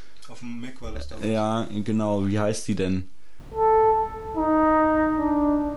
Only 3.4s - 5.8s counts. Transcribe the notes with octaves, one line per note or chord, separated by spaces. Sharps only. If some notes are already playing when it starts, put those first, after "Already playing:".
A4
D#4
D4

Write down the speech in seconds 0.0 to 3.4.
Auf dem Mac war das damals. ja genau, wie heißt die denn?